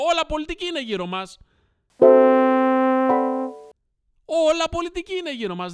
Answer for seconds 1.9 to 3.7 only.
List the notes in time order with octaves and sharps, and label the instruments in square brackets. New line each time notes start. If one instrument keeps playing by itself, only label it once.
[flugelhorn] C4 [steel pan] F#4 A4 C5 E5
[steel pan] A4 D5 F#5 B5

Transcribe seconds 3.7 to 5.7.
Όλα πολιτική είναι γύρω μας.